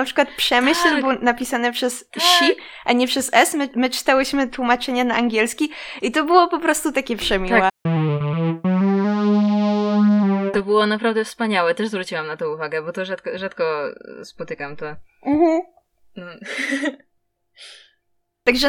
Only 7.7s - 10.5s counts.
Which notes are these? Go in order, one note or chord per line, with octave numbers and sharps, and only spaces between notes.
E3
D#3
D3
D3
E3
F#3
G3
G#3
G3